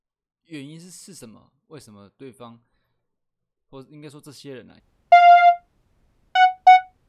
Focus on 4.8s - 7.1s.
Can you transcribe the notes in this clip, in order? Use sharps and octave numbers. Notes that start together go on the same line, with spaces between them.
F5
F#5
F#5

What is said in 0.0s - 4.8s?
原因是是什么？为什么对方，或应该说这些人呢？